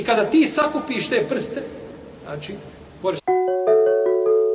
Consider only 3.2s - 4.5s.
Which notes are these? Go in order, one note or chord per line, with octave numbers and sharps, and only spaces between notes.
F#4 F#5
C#5
A4 E5
C#5
F#4
A4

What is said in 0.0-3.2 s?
kada ti sakupiš te prste, znači, možeš